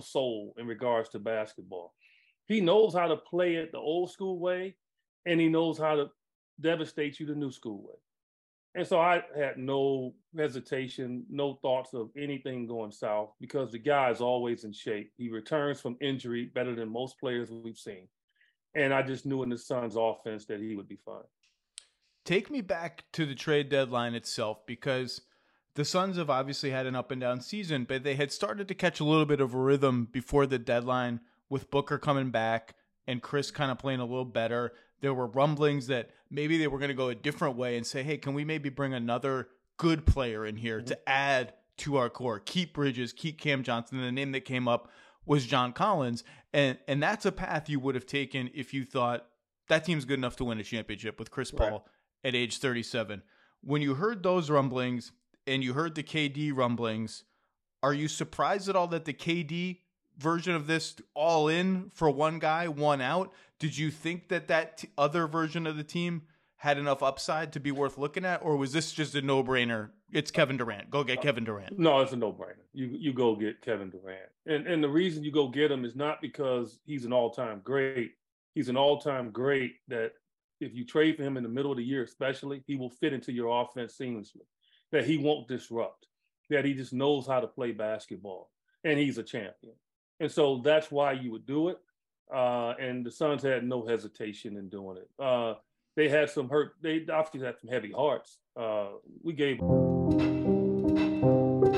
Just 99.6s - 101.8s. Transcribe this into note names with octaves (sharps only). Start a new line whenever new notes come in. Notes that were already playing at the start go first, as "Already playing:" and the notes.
Already playing: F2 C4
C3
D#4
G3
D#4
C3
G4